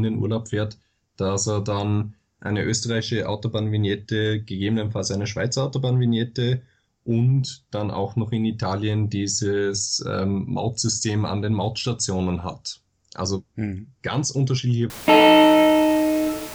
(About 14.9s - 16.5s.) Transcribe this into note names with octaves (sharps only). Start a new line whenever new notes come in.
D#4 A4